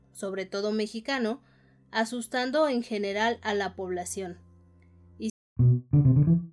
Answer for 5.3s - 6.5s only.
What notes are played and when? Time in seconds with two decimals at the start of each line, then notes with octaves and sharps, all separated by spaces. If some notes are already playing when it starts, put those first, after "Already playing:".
5.59 B2
5.93 D3
6.05 C3
6.16 D3
6.27 E3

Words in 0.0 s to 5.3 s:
sobre todo mexicano, asustando en general a la población. Y